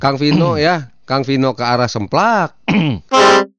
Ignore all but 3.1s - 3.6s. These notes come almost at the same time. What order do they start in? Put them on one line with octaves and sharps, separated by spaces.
C4 G#3 G3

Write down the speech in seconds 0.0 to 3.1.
Kang Vino ya. Kang Vino ke arah Semplak.